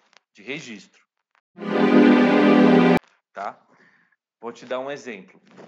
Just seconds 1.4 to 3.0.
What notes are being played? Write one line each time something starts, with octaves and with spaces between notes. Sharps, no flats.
F3 G#3 B3 D4 G4